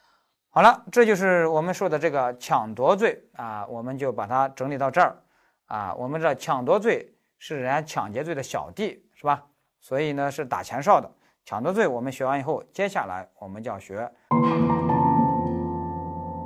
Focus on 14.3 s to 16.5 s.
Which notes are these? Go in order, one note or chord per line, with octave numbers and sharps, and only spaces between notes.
E3 C6
D6
F2
A#5
C#3 A5
F2